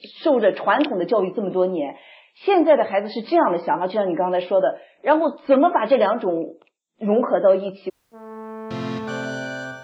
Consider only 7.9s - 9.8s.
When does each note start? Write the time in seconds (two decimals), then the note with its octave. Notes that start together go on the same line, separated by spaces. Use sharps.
8.14 A3
8.71 A2 C3 F3
9.07 C3 D5 G5 F#6